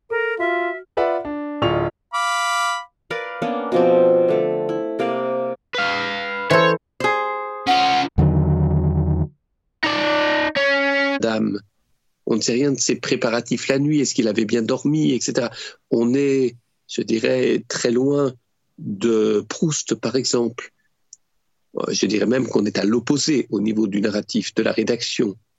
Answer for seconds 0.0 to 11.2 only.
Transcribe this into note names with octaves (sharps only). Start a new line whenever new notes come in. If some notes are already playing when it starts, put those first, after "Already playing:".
A4 A#4 C5 A#5
F4 F#4 E5 F6
F4 B4 D5 E5 F#5
D4
D1 F4 G#4 D5 C#6 F7
F5 B5 D6
A#4 B4 D5 F5
A#3 B3 C#4 D4
B2 F3 C4
D3 A3
E4
C3 A#3 D5 F5
B4 F5
E3 A4 C5 C#5
G#4 C5
C#4 F4 F#5
E2 D3 D#3 F#3
D#4 D5
C#4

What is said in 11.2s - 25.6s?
d'âme. On ne sait rien de ses préparatifs la nuit, est-ce qu'il avait bien dormi, etc. On est, je dirais, très loin de Proust, par exemple je dirais même qu'on est à l'opposé au niveau du narratif, de la rédaction,